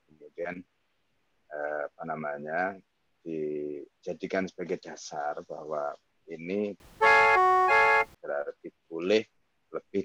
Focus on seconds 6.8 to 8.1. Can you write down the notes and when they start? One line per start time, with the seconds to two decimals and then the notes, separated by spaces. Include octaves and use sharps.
7.01 A4 C#5 F5 G#5
7.35 F#4
7.68 A4 C#5 F5 G#5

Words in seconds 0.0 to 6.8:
kemudian uh, apa namanya dijadikan sebagai dasar bahwa ini